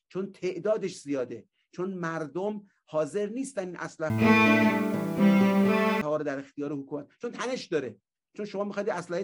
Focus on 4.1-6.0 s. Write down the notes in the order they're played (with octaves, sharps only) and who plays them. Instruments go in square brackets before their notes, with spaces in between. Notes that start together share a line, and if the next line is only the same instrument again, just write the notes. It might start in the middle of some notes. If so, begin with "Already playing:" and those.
Already playing: [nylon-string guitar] A2
[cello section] A3 [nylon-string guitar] A#3
[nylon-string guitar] D4
G3
E3
[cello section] G3 [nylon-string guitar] C4
[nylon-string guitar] G4
[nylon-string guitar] G3 [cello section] A3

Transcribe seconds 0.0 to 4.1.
چون تعدادش زیاده. چون مردم حاضر نیستن این اسلحه